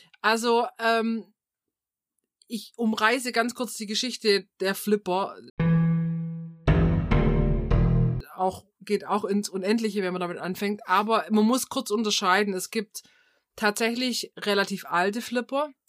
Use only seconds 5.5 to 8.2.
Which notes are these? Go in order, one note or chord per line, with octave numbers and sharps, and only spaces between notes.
E3
G1 E2 G2
D#1 D2 C3
E1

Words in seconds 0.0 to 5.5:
also ähm, ich umreiße ganz kurz die Geschichte der Flipper.